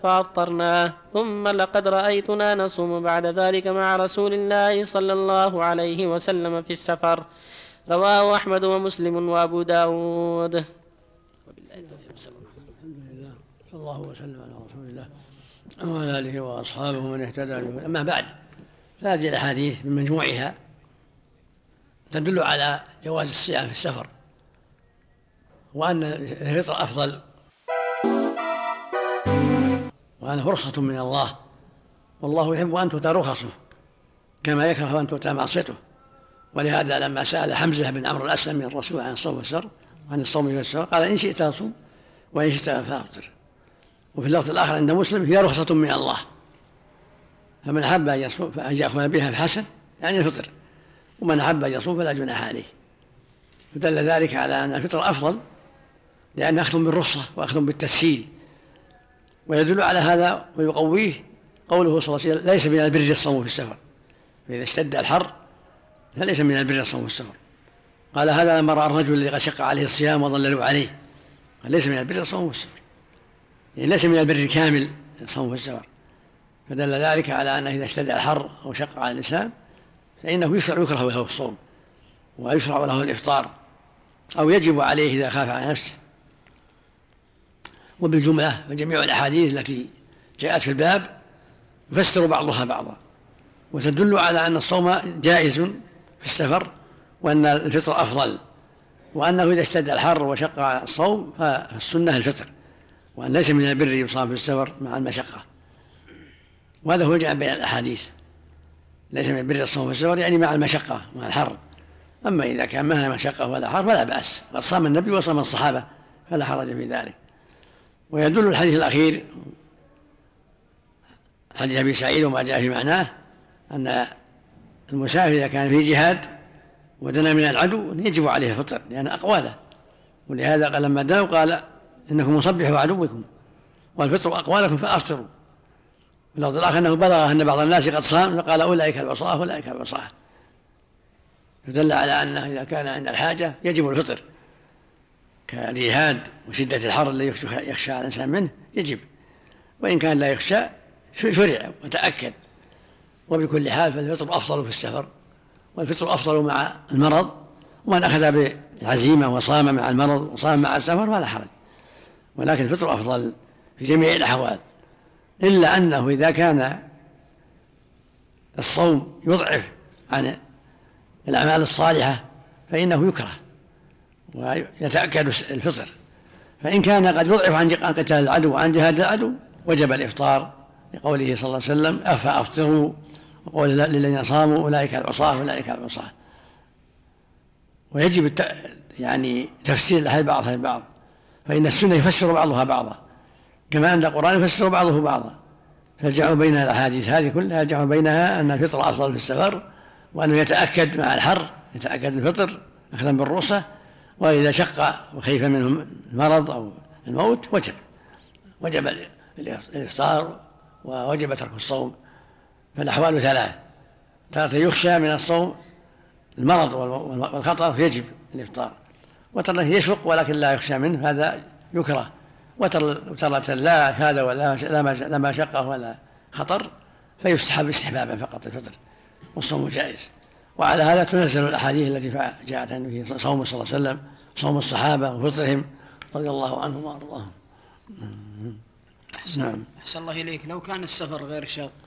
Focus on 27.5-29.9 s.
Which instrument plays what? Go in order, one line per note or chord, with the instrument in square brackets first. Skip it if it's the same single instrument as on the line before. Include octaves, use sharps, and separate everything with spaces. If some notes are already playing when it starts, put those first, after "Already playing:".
[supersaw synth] B4 E5 F5 G5
A#3 C#4 E4 G4
E5 F5 A#5 B5 D6 E6
F#4 B4 D5 D#5 G5 F#6
G2 D3 B3 C4 B4 D7